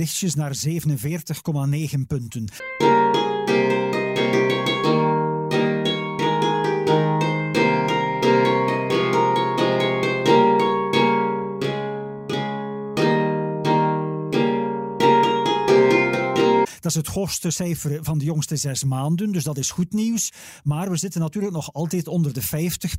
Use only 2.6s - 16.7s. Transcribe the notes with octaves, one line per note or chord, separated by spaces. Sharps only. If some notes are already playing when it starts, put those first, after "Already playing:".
Already playing: C5
C#3 G3 A#3 A#4
G#4
C3 G3 A#3 G4
C5
D#5
C3 G3 A#3 C#5
G4
C#5
C#5
D#3 G3 A#3
D#3 G3 A#3 D#5
C#5
D#3 G#3 A#4
G#4
G4
D#3 G#3 A#4
C5
C3 G3 A#3 C5
A#4
C3 G3 A#3 A#4
C#5
D#5
C3 F3 G#3 C#5
A#4
C#5
C3 F3 G#3 D#5
C#5
C5
C#3 G3 A#3 A#4
C#5
C#3 G3 A#3 C#5
C#3 G#3
C#3 G#3
D#3 G3 A#3 D#5
D#3 G3 A#3
C#3 G3 A#3
C#3 G3 A#3 A#4
A#4
G#4
C3 G3 A#3 G4
F4
C4
C3 G3 A#3 A#4